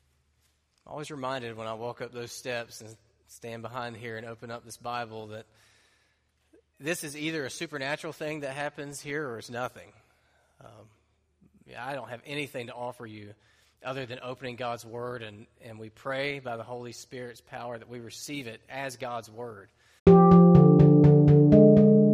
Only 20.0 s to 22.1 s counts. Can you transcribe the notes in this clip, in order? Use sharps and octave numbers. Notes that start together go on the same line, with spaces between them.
F3 G4
F3
D3
D3
D3
D3
G#3
G#3